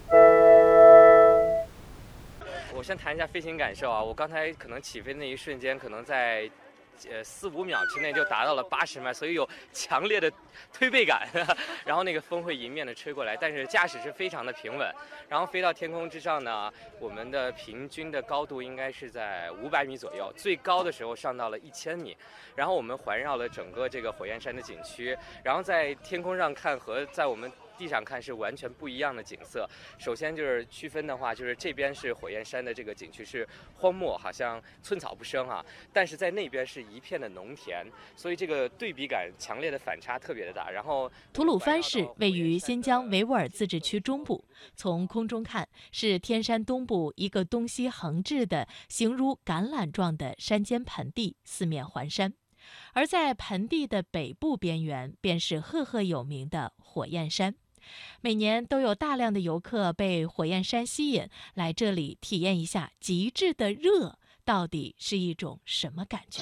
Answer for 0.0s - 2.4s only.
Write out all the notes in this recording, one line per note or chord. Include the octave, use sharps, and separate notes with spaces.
E3 A4 E5